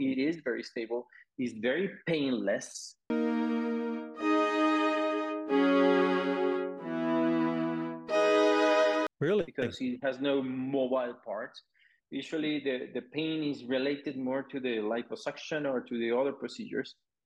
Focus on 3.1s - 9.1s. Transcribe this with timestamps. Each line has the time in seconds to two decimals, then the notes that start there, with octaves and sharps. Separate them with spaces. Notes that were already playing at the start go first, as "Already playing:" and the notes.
Already playing: A#3 D#4 A#4
4.19 D#4 G#4 D#5
5.49 F#3 C#4 G#4
6.79 E3 B3 E4
8.10 D#4 G#4 B4 D#5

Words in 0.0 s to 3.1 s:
It is very stable. It's very painless.